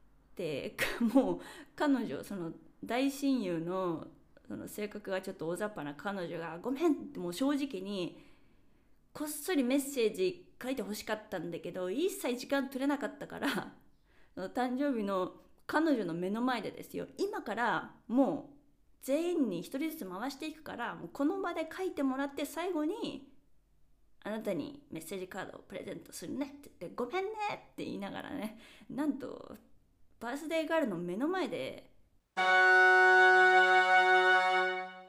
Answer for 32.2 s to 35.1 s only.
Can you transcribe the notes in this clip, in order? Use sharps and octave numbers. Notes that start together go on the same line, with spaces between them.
F#3 F#5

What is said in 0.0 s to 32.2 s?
でもう彼女その大親友のその性格がちょっと大雑把な彼女が「ごめん」ってもう正直にこっそりメッセージ書いてほしかったんだけど一切時間取れなかったから誕生日の彼女の目の前でですよ。今からもう 全員に1人ずつ回していくからもうこの場で書いてもらって最後に あなたにメッセージカードをプレゼントするね。って言ってごめんねって言いながらね。なんとバースデーガールの目の前で